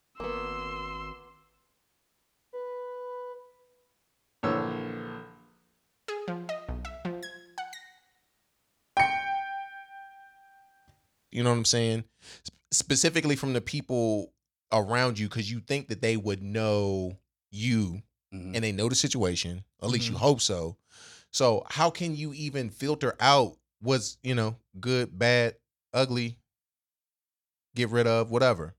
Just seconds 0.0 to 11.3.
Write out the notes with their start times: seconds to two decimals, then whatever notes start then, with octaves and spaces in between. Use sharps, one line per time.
0.20 G#1 A#3 B3 C6 E6
2.53 B4
4.43 A#1 D3 E3 C#5 E6
6.08 G#4
6.28 F3
6.49 D#5
6.69 B1
6.85 E5
7.05 F3
7.23 G#6
7.58 F#5
7.73 A#6
8.97 G5 C#7